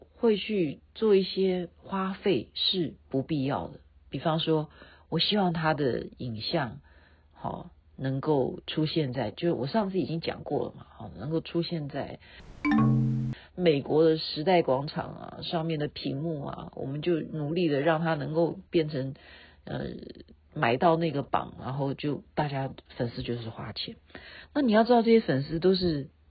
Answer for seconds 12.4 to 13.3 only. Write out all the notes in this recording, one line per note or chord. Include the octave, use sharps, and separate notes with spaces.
D4
A3
C3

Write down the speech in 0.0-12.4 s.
会去做一些花费是不必要的，比方说，我希望他的影像好能够出现在，就是我上次已经讲过了嘛，好能够出现在